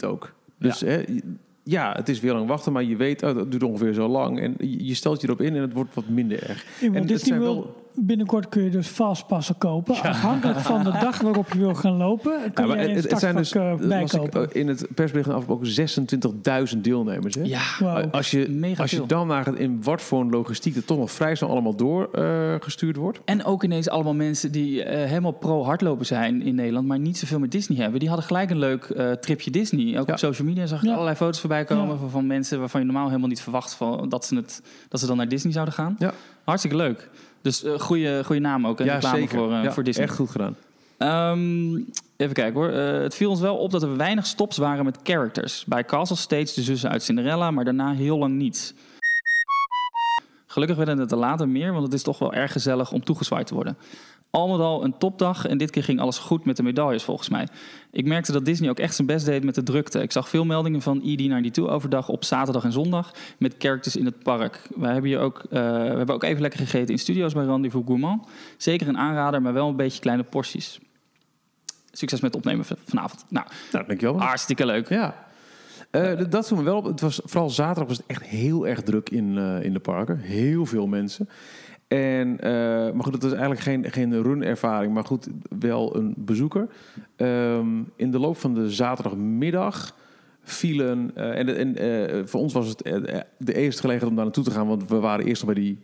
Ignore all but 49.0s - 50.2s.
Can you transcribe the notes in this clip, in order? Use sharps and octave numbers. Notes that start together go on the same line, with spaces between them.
A#6
A#6
C#6
B5
A#5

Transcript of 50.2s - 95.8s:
Gelukkig werden het er later meer, want het is toch wel erg gezellig om toegezwaaid te worden. Al met al een topdag en dit keer ging alles goed met de medailles volgens mij. Ik merkte dat Disney ook echt zijn best deed met de drukte. Ik zag veel meldingen van E ED92 overdag op zaterdag en zondag met characters in het park. Wij hebben hier ook, eh, we hebben ook even lekker gegeten in studio's bij Rendezvous Gourmand. Zeker een aanrader, maar wel een beetje kleine porties. Succes met het opnemen vanavond. Nou, Nou, dankjewel. hartstikke leuk. Ja. Eh, dat viel me wel op. Het was, vooral zaterdag was het echt heel erg druk in, eh, in de parken. Heel veel mensen. En, eh, maar goed, dat is eigenlijk geen, geen run-ervaring, maar goed, wel een bezoeker. Ehm, in de loop van de zaterdagmiddag vielen. eh, en en eh, voor ons was het de eerste gelegenheid om daar naartoe te gaan, want we waren eerst nog bij die,